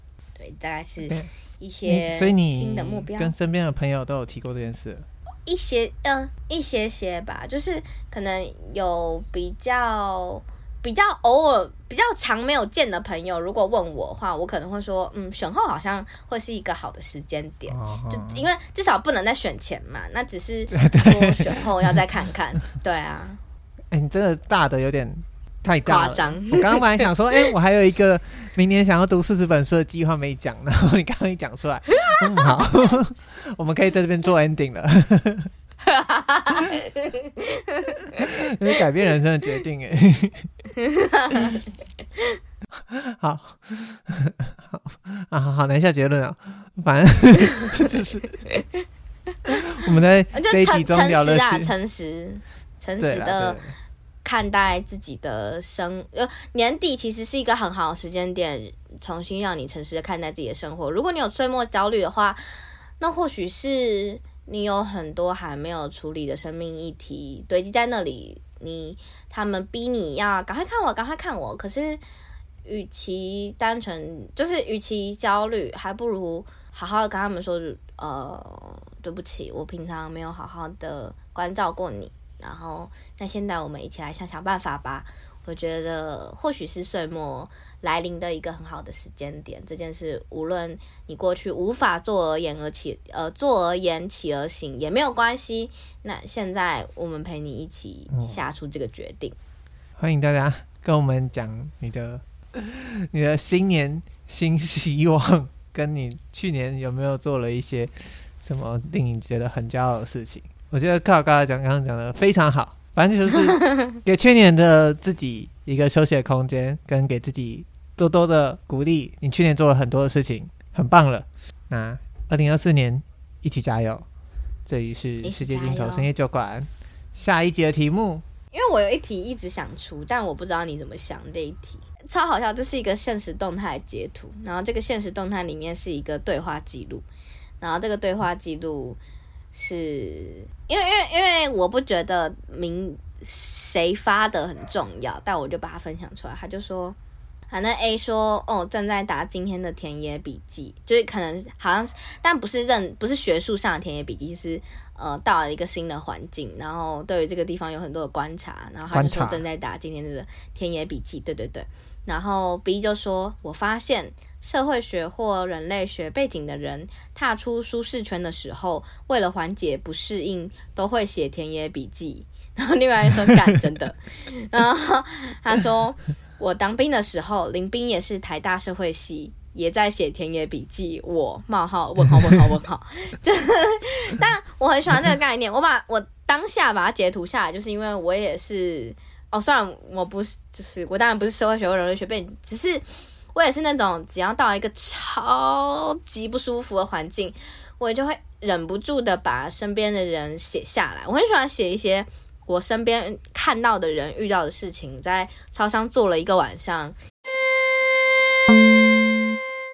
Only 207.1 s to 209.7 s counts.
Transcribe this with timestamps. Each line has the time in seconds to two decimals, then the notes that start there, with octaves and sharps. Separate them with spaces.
207.30 C5
208.49 A3